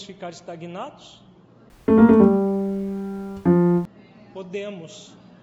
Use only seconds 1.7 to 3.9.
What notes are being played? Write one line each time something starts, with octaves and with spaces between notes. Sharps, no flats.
A3
A#3
A3
G3
F3